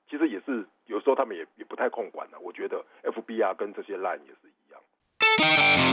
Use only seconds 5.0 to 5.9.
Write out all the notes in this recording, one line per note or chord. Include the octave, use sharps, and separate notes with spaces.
A4
D#4 G5
D3 G5
F2 C3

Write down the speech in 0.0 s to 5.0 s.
其实也是有时候他们也也不太控管了、我觉得 FB 啊跟这些烂也是一样，